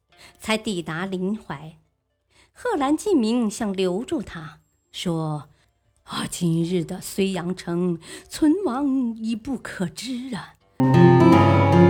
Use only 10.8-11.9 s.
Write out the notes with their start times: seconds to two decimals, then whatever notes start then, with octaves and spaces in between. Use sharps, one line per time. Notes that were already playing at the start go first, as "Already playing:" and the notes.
Already playing: C3 C4
10.94 F3
11.20 E4
11.32 G2 C#3 C#4
11.72 F3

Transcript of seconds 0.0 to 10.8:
才抵达临淮。贺兰进明想留住他，说：“啊，今日的睢阳城存亡已不可知啊，